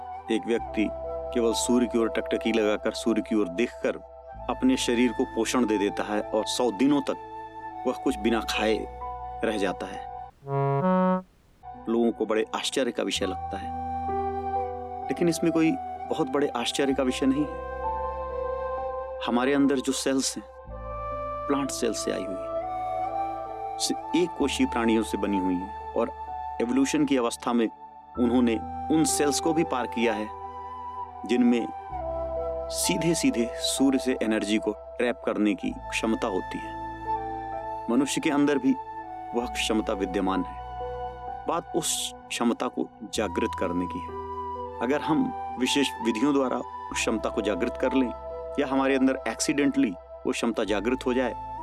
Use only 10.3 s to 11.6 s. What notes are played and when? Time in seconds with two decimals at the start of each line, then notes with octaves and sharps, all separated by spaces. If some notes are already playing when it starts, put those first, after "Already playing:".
10.44 C#3
10.81 F#3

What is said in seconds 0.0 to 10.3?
एक व्यक्ति केवल सूर्य की ओर टकटकी लगाकर, सूर्य की ओर देखकर अपने शरीर को पोषण दे देता है और सौ दिनों तक वह कुछ बिना खाए रह जाता है।